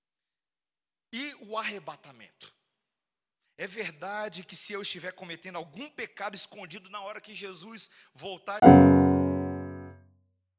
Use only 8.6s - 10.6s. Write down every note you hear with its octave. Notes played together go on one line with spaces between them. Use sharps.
F#2 C#3 B3 F5 F#5